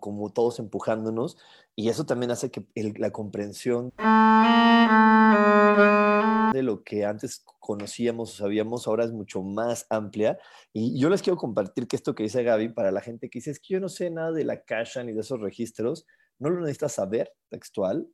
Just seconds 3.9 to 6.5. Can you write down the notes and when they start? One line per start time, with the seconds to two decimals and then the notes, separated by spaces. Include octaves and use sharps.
4.00 A3
4.44 A#3
4.88 A3
5.32 G#3
5.77 G#3
6.21 A3